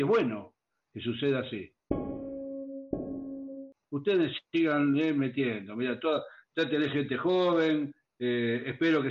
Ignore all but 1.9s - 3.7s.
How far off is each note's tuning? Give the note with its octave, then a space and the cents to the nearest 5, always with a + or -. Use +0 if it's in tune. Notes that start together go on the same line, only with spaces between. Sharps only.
C#4 -30
C#4 -35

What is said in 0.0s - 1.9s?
es bueno que suceda así.